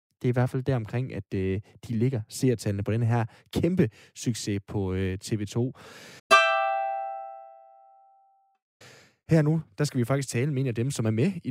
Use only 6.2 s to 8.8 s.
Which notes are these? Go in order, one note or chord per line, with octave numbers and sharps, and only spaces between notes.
E5 G5 D6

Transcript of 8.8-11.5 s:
Her nu, der skal vi faktisk tale med en af dem, som er med i